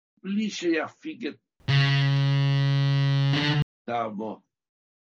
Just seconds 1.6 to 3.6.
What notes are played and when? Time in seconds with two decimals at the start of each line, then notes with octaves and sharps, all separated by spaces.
1.69 C#3
3.33 D3